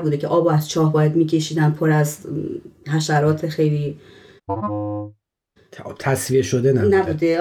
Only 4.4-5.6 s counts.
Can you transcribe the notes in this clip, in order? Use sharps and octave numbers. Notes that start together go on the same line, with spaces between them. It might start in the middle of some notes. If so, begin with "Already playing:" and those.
G2
A2
G#3
G#2